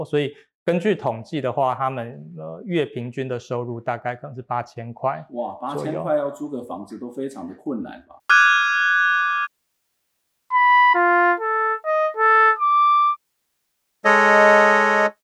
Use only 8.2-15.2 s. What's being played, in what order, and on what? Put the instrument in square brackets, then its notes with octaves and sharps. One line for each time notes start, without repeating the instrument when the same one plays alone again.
[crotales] D6 F6 F#6 G#6 D#7
[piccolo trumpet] B5
F4
A4
D#5
A4
D6
[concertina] G#3 A4 C#5 D#5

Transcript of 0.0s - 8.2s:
所以根据统计的话，他们呃月平均的收入大概可能是八千块。哇，八千块要租个房子都非常的困难吧？